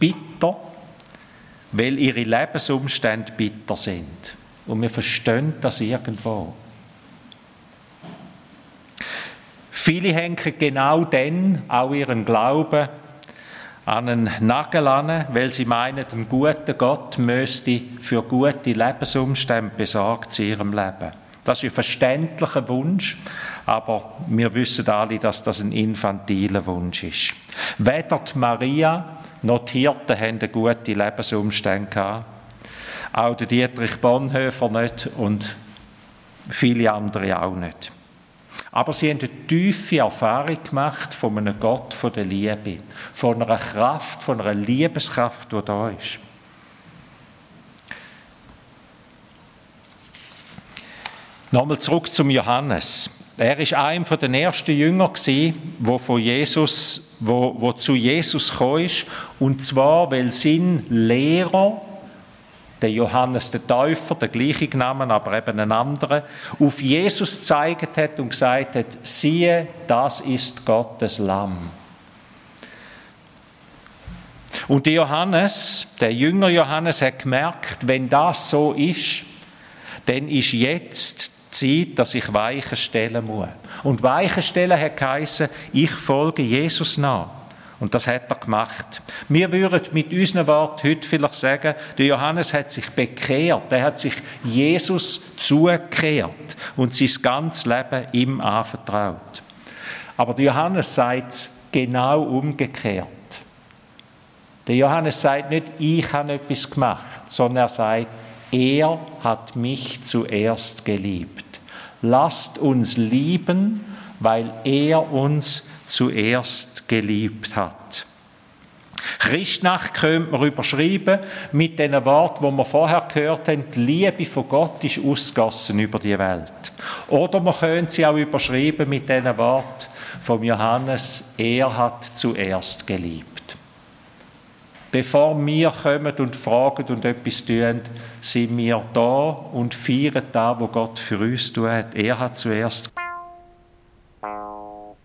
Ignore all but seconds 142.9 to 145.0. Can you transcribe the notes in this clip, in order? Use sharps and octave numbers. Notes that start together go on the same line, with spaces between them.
F4
G#2